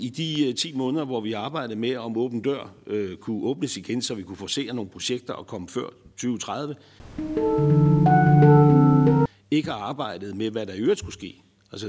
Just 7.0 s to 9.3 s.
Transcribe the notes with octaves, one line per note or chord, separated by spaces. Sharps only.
D#4
A4
D3
E3
F3
F#5
D3
A4
C4
A#4